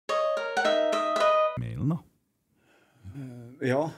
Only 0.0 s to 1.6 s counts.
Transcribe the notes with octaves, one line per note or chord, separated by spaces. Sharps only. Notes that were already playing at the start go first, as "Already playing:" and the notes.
C#5 D#5
A#4
F#5
D#4 E5
D#5 E5
E5
B4 D#5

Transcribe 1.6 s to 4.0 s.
mailen. da. Ja,